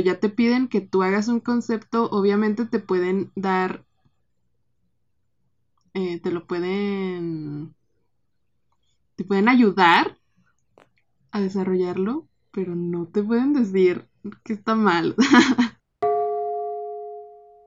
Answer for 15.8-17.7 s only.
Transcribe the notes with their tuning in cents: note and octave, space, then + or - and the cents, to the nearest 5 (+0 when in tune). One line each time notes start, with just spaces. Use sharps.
G#4 +15 F5 +10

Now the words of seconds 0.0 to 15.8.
ya te piden que tú hagas un concepto, obviamente te pueden dar, eh, te lo pueden, te pueden ayudar a desarrollarlo, pero no te pueden decir que está mal.